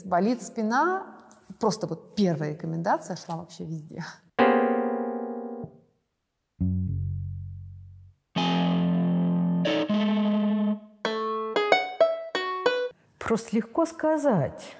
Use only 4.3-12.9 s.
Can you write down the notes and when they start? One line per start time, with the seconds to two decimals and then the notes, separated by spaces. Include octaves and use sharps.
4.39 A#3 B3 C#4 G4 G#4 C5
6.61 F#2
6.87 F#1
8.36 F3 A3 C4 G#5
9.65 D#4 A4 C#5 D5
9.89 G#3 A3
11.05 A3
11.56 G#4
11.72 F#5
12.00 E5
12.35 F#4
12.66 B4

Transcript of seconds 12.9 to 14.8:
Просто легко сказать.